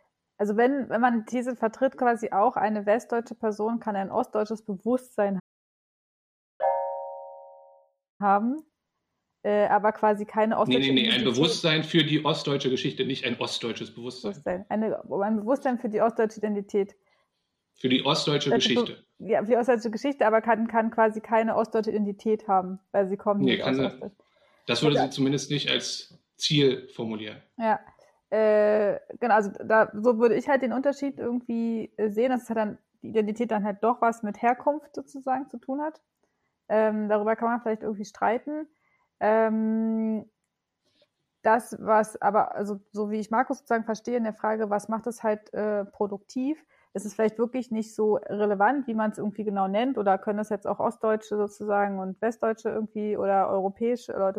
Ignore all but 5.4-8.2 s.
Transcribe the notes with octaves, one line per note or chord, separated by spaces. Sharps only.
C#5 D#5 F5 G5 A#5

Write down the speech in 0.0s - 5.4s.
also wenn, wenn man diese vertritt, quasi auch eine westdeutsche Person kann ein ostdeutsches Bewusstsein